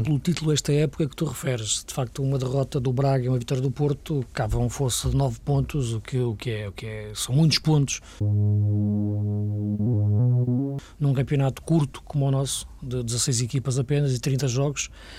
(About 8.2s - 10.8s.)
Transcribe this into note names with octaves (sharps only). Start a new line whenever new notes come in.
G#2
G#2
B2
G#2
B2
B2
C#3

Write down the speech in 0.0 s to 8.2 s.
pelo título esta época que tu referes. De facto, uma derrota do Braga e uma vitória do Porto cavam fosse de nove pontos, o que, o que, é, o que é, são muitos pontos